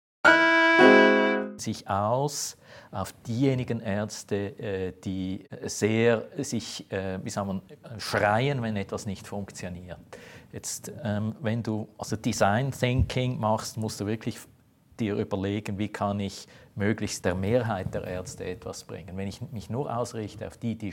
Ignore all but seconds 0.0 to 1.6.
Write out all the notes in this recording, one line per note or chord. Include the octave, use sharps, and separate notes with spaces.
E4 F6 F#6
G#3 C4 F#4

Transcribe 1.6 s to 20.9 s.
sich aus auf diejenigen Ärzte, äh, die sehr sich, äh, wie sagen wir, schreien, wenn etwas nicht funktioniert. Jetzt, ähm, wenn du also Design Thinking machst, musst du wirklich dir überlegen, wie kann ich möglichst der Mehrheit der Ärzte etwas bringen. Wenn ich mich nur ausrichte auf die, die